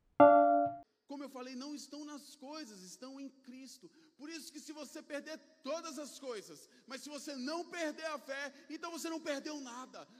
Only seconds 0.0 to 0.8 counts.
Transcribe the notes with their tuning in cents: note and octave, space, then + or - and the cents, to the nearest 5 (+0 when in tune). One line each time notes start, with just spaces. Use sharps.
D4 -15 F5 -20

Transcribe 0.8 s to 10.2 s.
como eu falei, não estão nas coisas, estão em Cristo. Por isso que se você perder todas as coisas, mas se você não perder a fé, então você não perdeu nada.